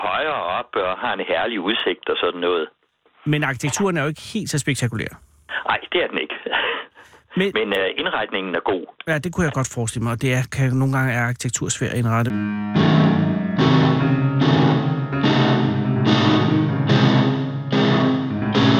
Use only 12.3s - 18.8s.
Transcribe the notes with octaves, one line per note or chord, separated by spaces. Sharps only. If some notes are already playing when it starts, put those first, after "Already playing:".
Already playing: G#2
F#2 D#3 A3 C#4
F#2
G#2
C3 D#3 A3 C4 D#4 F#4
C#3
D#3 A3 C4 D#4 F#4
C#3
C3 A3 D#4 F#4
G#2
C3
A2
G#2 A3 D#4 F#4
D#3
D#3
C#3
C3 E3 G#3 C4
C3 E3 G#3 C4
G#2
A2
C3 A3 C#4 G#4 C5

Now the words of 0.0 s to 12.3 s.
højere op og har en herlig udsigt og sådan noget. Men arkitekturen er jo ikke helt så spektakulær. Nej, det er den ikke. Men, Men uh, indretningen er god. ja, det kunne jeg godt forestille mig, og det er, kan nogle gange er arkitektur svært at indrette.